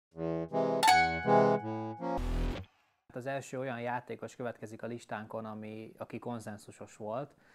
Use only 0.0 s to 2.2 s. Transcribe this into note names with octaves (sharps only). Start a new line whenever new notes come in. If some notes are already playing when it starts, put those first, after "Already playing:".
E2
C3 E3 G#3
A5
E2 F#5 G#5
C3 E3 G#3
A2
F3 A#3 C#4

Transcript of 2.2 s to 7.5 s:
Az első olyan játékos következik a listánkon, ami, aki konszenzusos volt,